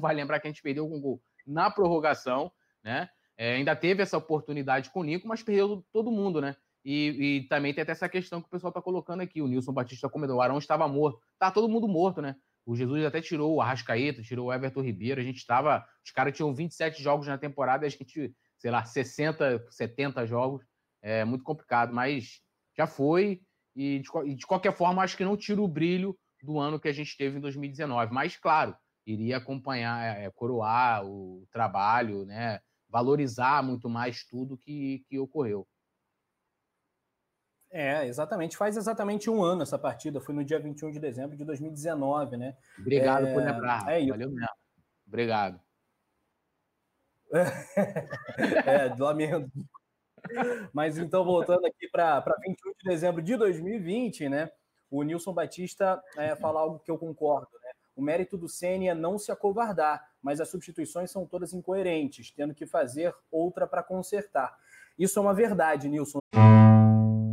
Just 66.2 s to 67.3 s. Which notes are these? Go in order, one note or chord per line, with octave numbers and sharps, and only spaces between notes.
A2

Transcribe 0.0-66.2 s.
Vai lembrar que a gente perdeu com gol na prorrogação, né? É, ainda teve essa oportunidade com o Nico, mas perdeu todo mundo, né? E, e, também tem até essa questão que o pessoal está colocando aqui. O Nilson Batista comentou, o Arão estava morto. Tá todo mundo morto, né? O Jesus até tirou o Arrascaeta, tirou o Everton Ribeiro. A gente estava. Os caras tinham 27 jogos na temporada e a gente, sei lá, 60, 70 jogos. É muito complicado, mas já foi. E de, de qualquer forma, acho que não tira o brilho do ano que a gente teve em 2019. Mas, claro, iria acompanhar, é, coroar o trabalho, né? Valorizar muito mais tudo que, que ocorreu. É, exatamente. Faz exatamente um ano essa partida. Foi no dia 21 de dezembro de 2019, né? Obrigado é... por lembrar. É, Valeu mesmo. Obrigado. é, lamento. Mas então, voltando aqui para 21 de dezembro de 2020, né? O Nilson Batista é, fala algo que eu concordo, né? O mérito do Ceni é não se acovardar, mas as substituições são todas incoerentes, tendo que fazer outra para consertar. Isso é uma verdade, Nilson.